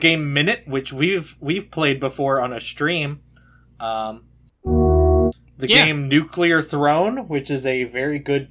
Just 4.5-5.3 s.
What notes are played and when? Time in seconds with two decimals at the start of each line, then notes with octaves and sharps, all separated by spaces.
4.66 D#2 A#3 E4 F#4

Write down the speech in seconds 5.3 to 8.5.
the Yeah. game Nuclear Throne, which is a very good